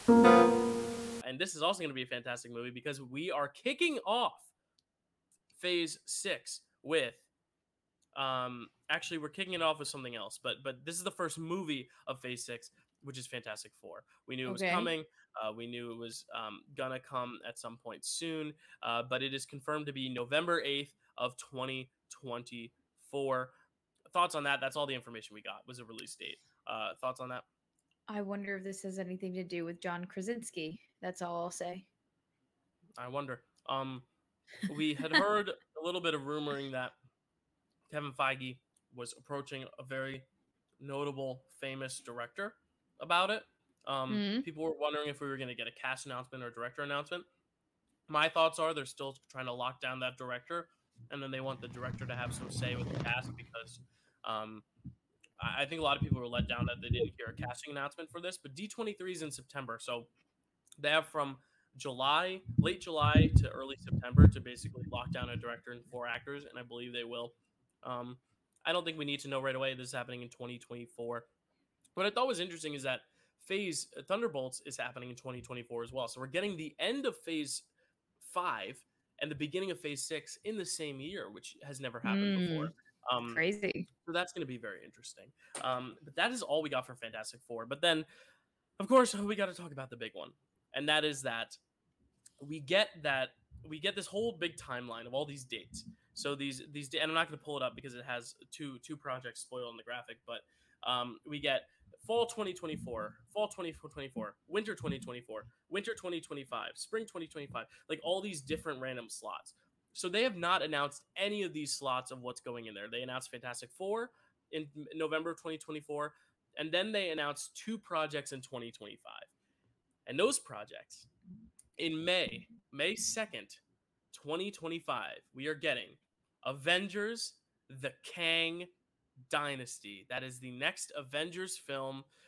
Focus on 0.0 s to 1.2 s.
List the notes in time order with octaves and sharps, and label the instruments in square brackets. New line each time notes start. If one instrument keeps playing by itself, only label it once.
[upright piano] A#3
[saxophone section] A#2 F3 B3 F4 [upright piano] A#3